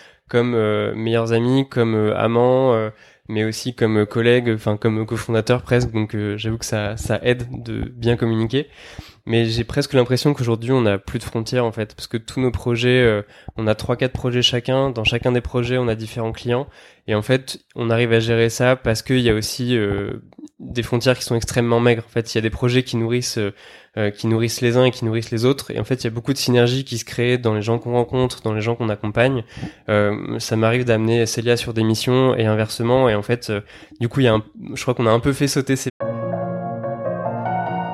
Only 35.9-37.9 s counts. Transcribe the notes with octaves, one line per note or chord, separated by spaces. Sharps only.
A#2 C#5
F3
C#5 F5
F3
A#2
A#2 C#5
F3 C5 D#5
A#2 F5 A5
F3 F#5 A#5
F3 F#5 A#5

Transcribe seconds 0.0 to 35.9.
comme euh, meilleurs amis, comme euh, amants, mais aussi comme collègues, enfin comme cofondateurs presque. Donc, j'avoue que ça, ça aide de bien communiquer. Mais j'ai presque l'impression qu'aujourd'hui, on n'a plus de frontières en fait, parce que tous nos projets, on a trois, quatre projets chacun. Dans chacun des projets, on a différents clients, et en fait, on arrive à gérer ça parce qu'il y a aussi des frontières qui sont extrêmement maigres. En fait, il y a des projets qui nourrissent euh, qui nourrissent les uns et qui nourrissent les autres. Et en fait, il y a beaucoup de synergies qui se créent dans les gens qu'on rencontre, dans les gens qu'on accompagne. Euh, ça m'arrive d'amener Célia sur des missions et inversement. Et en fait, euh, du coup, il y a un, je crois qu'on a un peu fait sauter ces